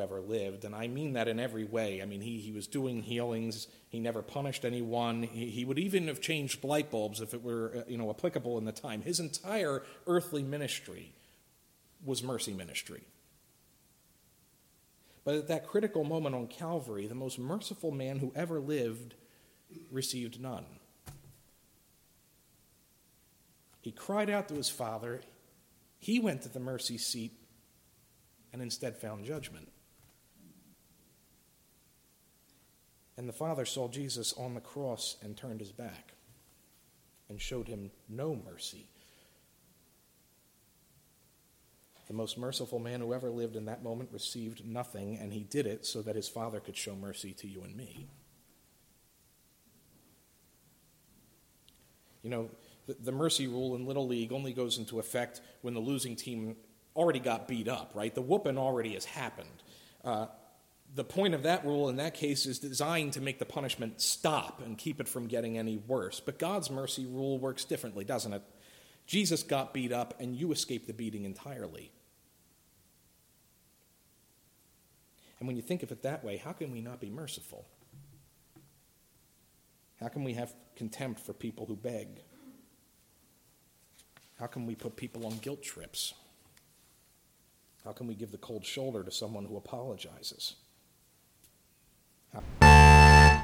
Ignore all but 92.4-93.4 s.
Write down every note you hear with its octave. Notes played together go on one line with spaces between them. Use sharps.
D2 A5